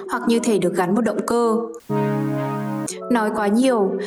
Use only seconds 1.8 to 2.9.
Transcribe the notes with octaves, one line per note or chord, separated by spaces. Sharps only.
C#3 G#3 D#4
C#3 G#3 D#4